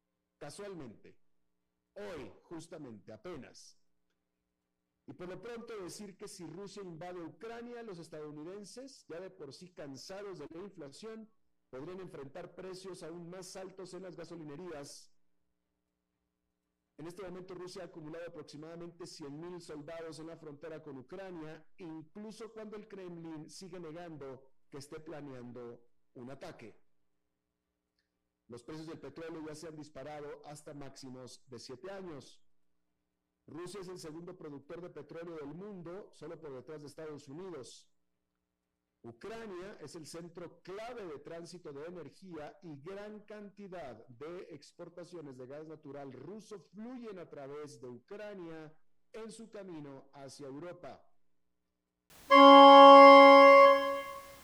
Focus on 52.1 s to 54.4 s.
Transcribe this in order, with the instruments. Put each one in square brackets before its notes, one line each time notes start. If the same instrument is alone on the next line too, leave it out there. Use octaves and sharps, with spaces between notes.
[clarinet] C#4 [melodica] C#5 C6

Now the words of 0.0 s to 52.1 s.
Casualmente, hoy justamente apenas. Y por lo pronto decir que si Rusia invade Ucrania, los estadounidenses, ya de por sí cansados de la inflación, podrían enfrentar precios aún más altos en las gasolinerías en este momento Rusia ha acumulado aproximadamente 100.000 soldados en la frontera con Ucrania, incluso cuando el Kremlin sigue negando que esté planeando un ataque. Los precios del petróleo ya se han disparado hasta máximos de 7 años. Rusia es el segundo productor de petróleo del mundo, solo por detrás de Estados Unidos. Ucrania es el centro clave de tránsito de energía y gran cantidad de exportaciones de gas natural ruso fluyen a través de Ucrania en su camino hacia Europa.